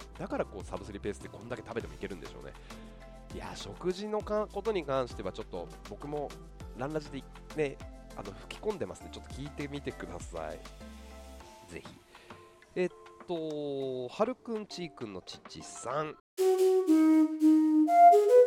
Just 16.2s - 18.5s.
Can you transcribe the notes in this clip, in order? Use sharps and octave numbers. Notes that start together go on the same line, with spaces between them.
F#4
F#4
D#4
D#4
F5
G#4
B4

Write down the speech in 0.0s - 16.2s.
だからこうサブスリーペースでこんだけ食べてもいけるんでしょうね。いや食事のことに関してはちょっと僕もランラジでねあの吹き込んでますねちょっと聞いてみてください。ぜひ。えっと、はるくんちーくんの父さん。